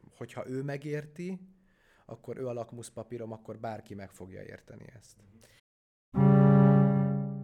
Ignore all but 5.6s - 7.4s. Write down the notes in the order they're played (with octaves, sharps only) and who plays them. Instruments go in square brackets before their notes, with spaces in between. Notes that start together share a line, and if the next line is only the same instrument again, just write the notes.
[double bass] C#3 G3